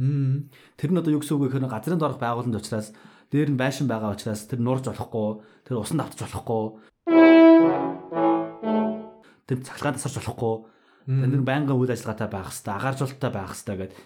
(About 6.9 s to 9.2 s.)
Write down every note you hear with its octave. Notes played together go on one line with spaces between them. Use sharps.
E2 C3 F#3 E4
F#2 C#3 E3
A2 E3
G#2 D#3 F#3 A3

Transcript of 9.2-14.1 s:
тэр цахилгаан тасарч болохгүй. Тэр байнгын үйл ажиллагаатай байх хэвээр, агааржуулалттай байх хэвээр гэдэг.